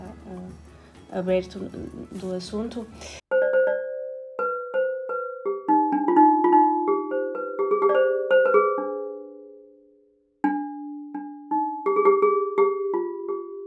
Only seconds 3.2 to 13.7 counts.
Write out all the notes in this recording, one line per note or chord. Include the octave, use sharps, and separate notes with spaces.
C5
D5
C5
D5
B4
C5
B4
G4
D#4
D4
F4
D#4
F4
D#4
G4
C5
B4
G4
G#4
G4
D5
C5
C5
B4
G#4
D4
D4
D4
D#4
G4
G#4
G4
G#4
G4
F4
G4